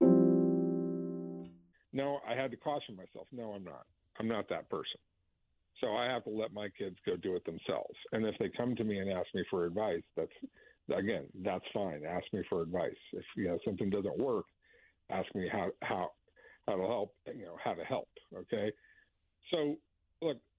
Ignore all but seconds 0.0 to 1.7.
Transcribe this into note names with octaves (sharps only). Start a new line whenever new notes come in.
F3 G3 C4 E4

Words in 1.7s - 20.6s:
no, I had to caution myself. No, I'm not. I'm not that person. So I have to let my kids go do it themselves. And if they come to me and ask me for advice, that's again, that's fine. Ask me for advice. If you know something doesn't work, ask me how how how to help. You know how to help. Okay. So look,